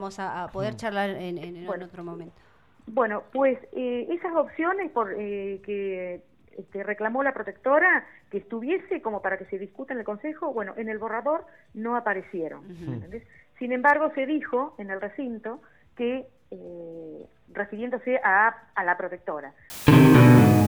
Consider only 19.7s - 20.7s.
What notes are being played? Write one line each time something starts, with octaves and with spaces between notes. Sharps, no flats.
D3
C3 D#3
B2 D3
G#2